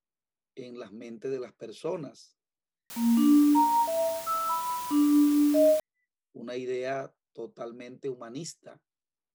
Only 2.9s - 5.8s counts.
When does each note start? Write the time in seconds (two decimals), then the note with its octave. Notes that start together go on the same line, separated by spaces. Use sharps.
2.96 A#3
3.17 D4
3.55 A#5
3.87 E5
4.27 E6
4.49 B5
4.91 D4
5.54 D#5